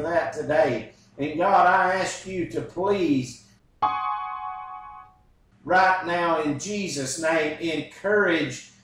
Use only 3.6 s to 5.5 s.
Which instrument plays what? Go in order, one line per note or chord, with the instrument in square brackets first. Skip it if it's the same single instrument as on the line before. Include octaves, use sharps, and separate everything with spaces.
[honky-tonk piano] F#5 G#5 C6 C#6 D#6